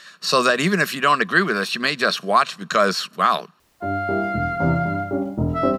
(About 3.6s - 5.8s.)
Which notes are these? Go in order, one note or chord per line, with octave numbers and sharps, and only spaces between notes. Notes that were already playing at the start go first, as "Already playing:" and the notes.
G2 F5
G3 A#3 E4
E1
E2 C3 E3
G2
G3 C#4
E1
E5
G3 C4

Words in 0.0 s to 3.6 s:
so that even if you don't agree with us, you may just watch because, wow,